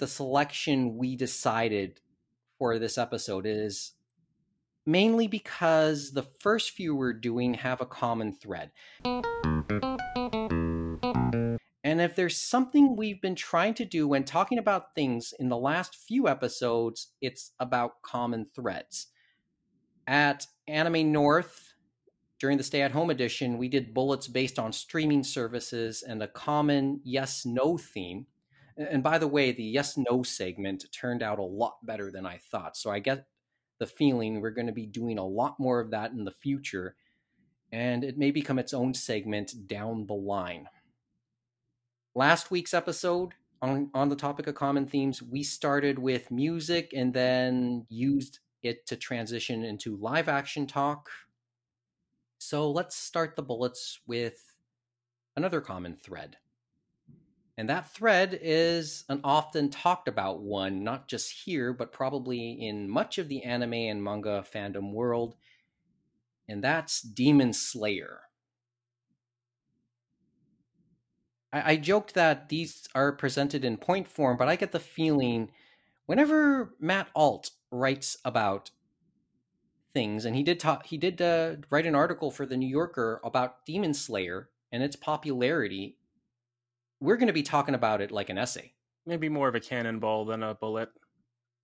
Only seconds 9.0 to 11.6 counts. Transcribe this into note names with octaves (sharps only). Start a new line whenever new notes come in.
B3
A#4
D#2
G#2
C4
F#5
B3
A3
E2
B3
B1
A#2